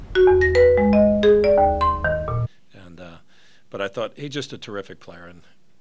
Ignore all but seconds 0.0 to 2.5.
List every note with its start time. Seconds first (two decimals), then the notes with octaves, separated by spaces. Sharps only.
0.15 F#4
0.27 E2
0.41 A#6
0.55 B4
0.77 G#3
0.93 D#5
1.23 G#4
1.44 D5
1.58 D#2
1.81 C6
2.04 D#3
2.28 A#2